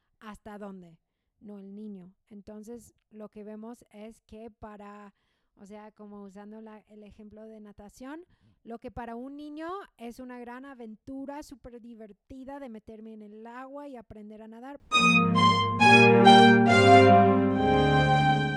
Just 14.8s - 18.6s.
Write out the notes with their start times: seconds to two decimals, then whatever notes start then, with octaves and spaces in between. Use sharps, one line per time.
14.93 G#2 F3 A#3 D#6
15.37 C6
15.80 A#2 G3 A#3 G#5
16.25 G5
16.69 G#2 G3 C4 F5
17.57 D2 D3 G#3 C4 G5